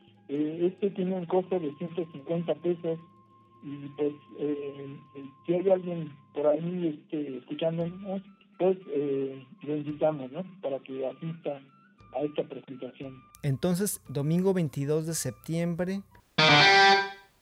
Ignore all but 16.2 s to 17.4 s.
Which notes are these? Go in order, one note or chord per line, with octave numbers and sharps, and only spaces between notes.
D#3
D3
G3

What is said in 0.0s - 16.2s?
Eh, este tiene un costo de 150 pesos y pues eh, si hay alguien por ahí este, escuchándonos, pues eh, lo invitamos ¿no? para que asista a esta presentación. Entonces, domingo 22 de septiembre,